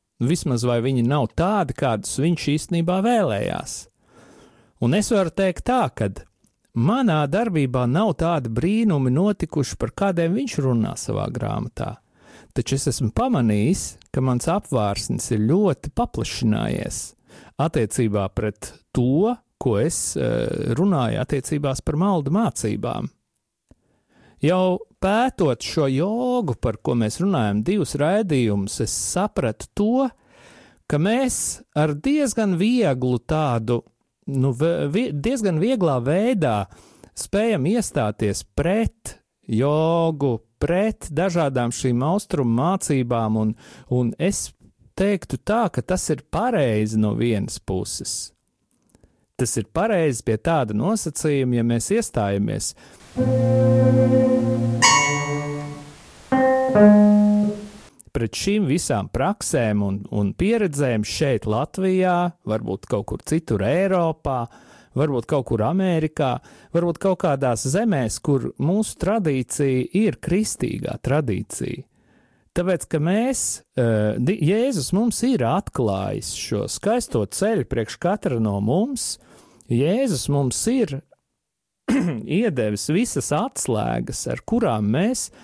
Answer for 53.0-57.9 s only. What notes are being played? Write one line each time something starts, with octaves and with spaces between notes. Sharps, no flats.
A#2 C4
D3 A#5 B5 C#6
C4
G#3